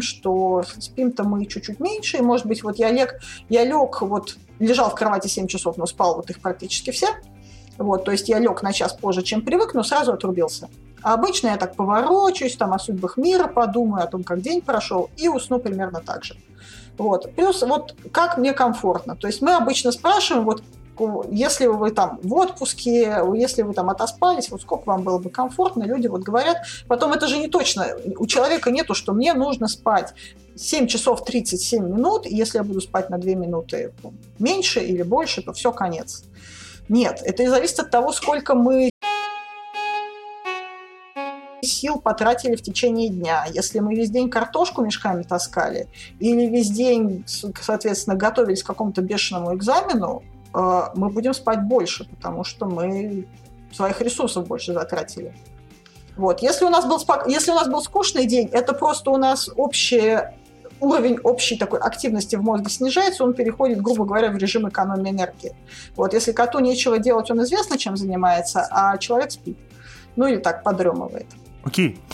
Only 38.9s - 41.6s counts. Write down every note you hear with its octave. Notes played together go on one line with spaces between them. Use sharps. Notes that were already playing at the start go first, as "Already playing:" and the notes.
G#4
G#4
F#4
C#4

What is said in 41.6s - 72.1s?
сил потратили в течение дня. Если мы весь день картошку мешками таскали или весь день, соответственно, готовились к какому-то бешеному экзамену, э, мы будем спать больше, потому что мы своих ресурсов больше затратили. Вот. Если, у нас был, если у нас был скучный день, это просто у нас общее уровень общей такой активности в мозге снижается, он переходит, грубо говоря, в режим экономии энергии. Вот, если коту нечего делать, он известно, чем занимается, а человек спит. Ну или так, подремывает. Окей,